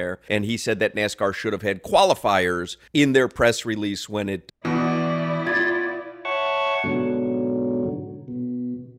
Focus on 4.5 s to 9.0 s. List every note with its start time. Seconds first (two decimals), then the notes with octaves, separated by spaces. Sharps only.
4.65 B2 E3 E4 F#4 D5
5.47 F4 G#6 A6
6.25 C#5 E5 F#5 A5 C#6
6.84 G#2 B2 D3 F#3
8.28 B2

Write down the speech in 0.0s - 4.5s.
air. And he said that NASCAR should have had qualifiers in their press release when it